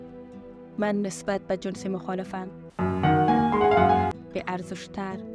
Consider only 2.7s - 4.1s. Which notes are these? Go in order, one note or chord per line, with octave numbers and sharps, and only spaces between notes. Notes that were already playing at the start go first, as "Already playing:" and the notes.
F#2
D#3 F#5
A#3 G#5
G#3 C6
F#5
G#5
F5
F#2 F#5
G#5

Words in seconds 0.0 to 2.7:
من نسبت به جنس مخالفم